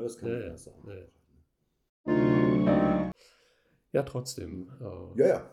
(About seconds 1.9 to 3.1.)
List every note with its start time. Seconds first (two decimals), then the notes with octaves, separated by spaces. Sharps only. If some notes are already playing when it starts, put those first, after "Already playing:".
2.07 D2 C3 F#3 D#4 F4 C#6
2.66 C#2 C4 D#4 D5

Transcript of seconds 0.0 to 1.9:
das kann man ja sagen.